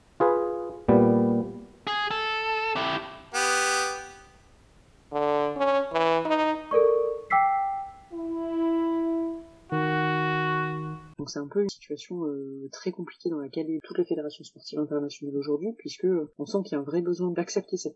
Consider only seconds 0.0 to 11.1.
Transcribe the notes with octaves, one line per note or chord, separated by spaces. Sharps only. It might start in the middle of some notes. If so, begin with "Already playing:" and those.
F4 G#4 B4
A#2 G3 B3
G#4
A4
E4 G4
B3 G4
D3
C#4
E3
D#4
A4 A#4 D5 C#6
G5 D6 E6 B6 C7
E4
D#3 F#4